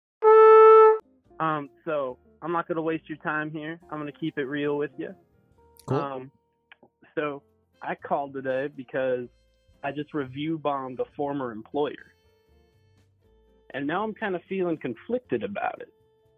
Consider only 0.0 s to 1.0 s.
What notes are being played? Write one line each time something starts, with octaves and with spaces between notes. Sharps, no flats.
A4